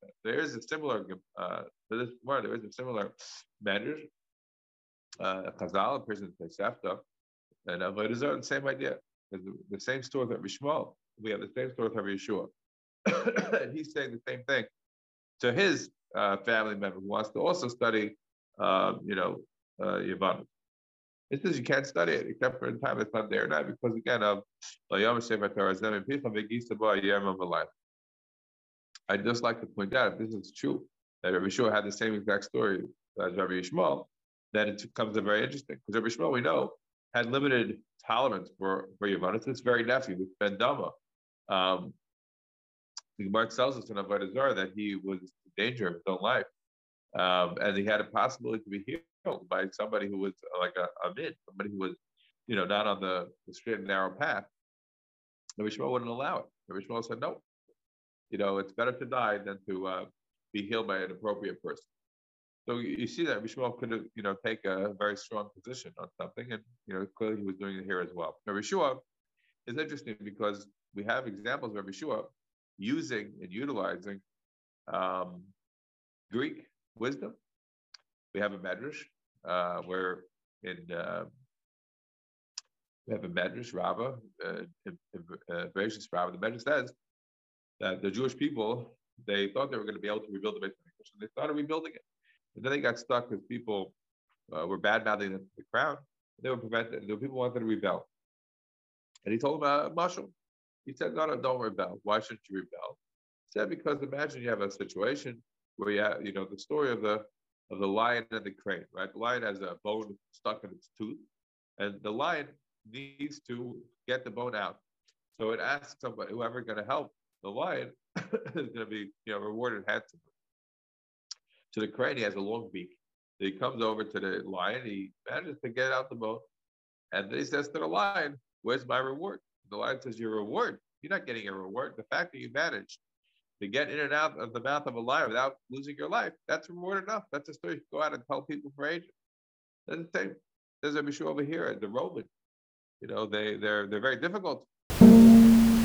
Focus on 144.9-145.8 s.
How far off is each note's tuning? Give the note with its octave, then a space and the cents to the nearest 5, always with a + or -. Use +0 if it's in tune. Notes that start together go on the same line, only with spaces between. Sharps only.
G3 +30 A#3 -40